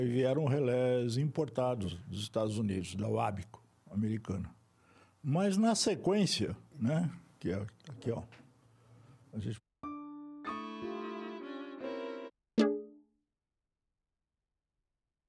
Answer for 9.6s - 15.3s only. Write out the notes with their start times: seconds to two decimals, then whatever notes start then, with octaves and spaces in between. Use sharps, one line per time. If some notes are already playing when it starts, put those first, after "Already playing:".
9.83 D4 D6
10.45 A3 E4 C#6 D#6 A6
10.82 F4 G4
11.43 C#4 D4
11.80 C4 C#4 E4 A#4
12.58 A3 D4 G#4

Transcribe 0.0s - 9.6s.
E vieram relés importados dos Estados Unidos, da Wabico, americana. Mas na sequência, né? que é aqui, ó. A gente